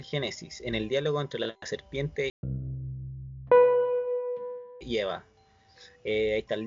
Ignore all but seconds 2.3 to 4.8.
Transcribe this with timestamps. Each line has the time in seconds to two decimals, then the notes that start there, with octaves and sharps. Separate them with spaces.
2.43 C2
3.52 B4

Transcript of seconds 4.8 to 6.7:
y Eva. Eh, ahí está el